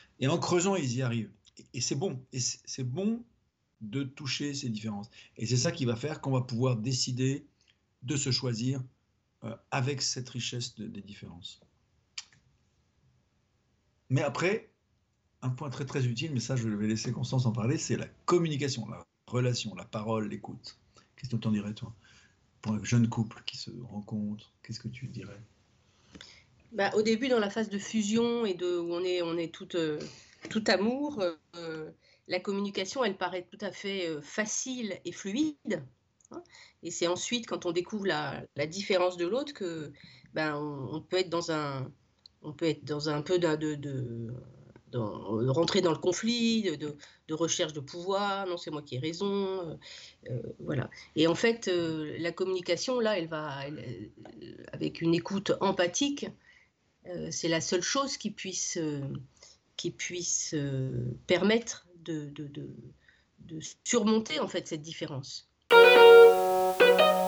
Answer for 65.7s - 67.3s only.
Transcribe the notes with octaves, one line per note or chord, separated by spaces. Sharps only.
F#3 A#4
B4
A#4
F#3 B4
D#5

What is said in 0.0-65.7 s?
Et en creusant, ils y arrivent. Et, c'est bon. Et c'est bon de toucher ces différences. Et c'est ça qui va faire qu'on va pouvoir décider de se choisir euh, avec cette richesse des différences. Mais après, un point très très utile, mais ça je vais laisser Constance en parler, c'est la communication, la relation, la parole, l'écoute. Qu'est-ce que tu en dirais, toi? Pour un jeune couple qui se rencontre, qu'est-ce que tu dirais? Bah, Au début, dans la phase de fusion et de, où on est, on est tout, euh, tout amour, euh, la communication, elle paraît tout à fait euh, facile et fluide. Hein. et c'est ensuite, quand on découvre la, différence de l'autre, que ben, on, peut être dans un, on peut être dans un peu de, de, rentrer dans le conflit, de, recherche de pouvoir, non c'est moi qui ai raison, voilà. Et en fait, la communication là, elle va avec une écoute empathique, c'est la seule chose qui puisse qui puisse permettre de, de, surmonter en fait cette différence.